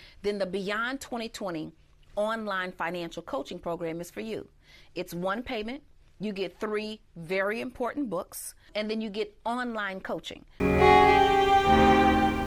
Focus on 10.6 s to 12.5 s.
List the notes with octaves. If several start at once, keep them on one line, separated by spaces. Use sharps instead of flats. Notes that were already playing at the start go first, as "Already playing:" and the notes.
Already playing: D#2 C#3 F#3
F#4 G#4
G4
D2 C3 D#3